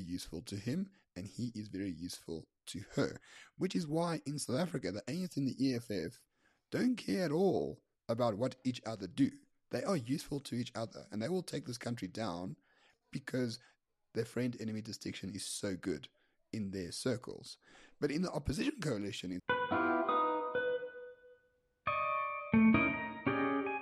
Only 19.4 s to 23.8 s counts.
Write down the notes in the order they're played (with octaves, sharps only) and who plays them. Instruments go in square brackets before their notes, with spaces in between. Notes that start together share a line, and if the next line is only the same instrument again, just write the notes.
[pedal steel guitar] B4
B3 E4 F4 G4
D#4 B4 D#6
B4
D5 D#5 C#6
A3
C#4 D#4 E4 A#4 D#5
A#5
C#4 G4 G#4 D5 D#5
G#5